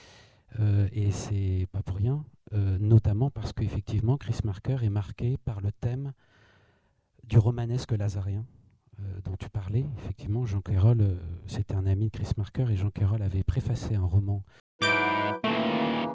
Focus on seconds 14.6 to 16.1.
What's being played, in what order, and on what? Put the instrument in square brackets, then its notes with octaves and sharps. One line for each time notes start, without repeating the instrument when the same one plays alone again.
[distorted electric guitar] G#2 [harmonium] F#3 E4 B4 [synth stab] D6 G6 D7
[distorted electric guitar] D#2 A#2 [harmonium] C#3 E3 A#3 [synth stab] A3